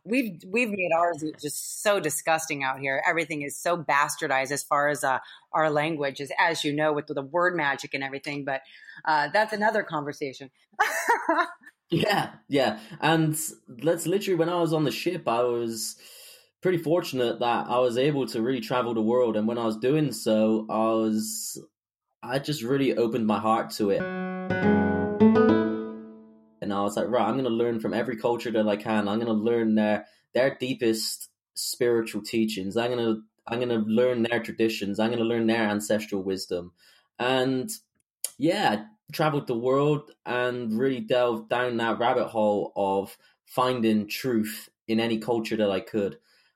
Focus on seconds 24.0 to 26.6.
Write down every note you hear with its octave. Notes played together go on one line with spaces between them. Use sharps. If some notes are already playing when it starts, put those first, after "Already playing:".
Already playing: F#3
F#3
F#2 E3 G#3
A3
B3
E4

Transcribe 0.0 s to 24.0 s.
We've we've made ours just so disgusting out here. Everything is so bastardized as far as uh, our language, as, as you know, with the word magic and everything. But uh, that's another conversation. Yeah, yeah, and that's literally when I was on the ship. I was pretty fortunate that I was able to really travel the world. And when I was doing so, I was, I just really opened my heart to it.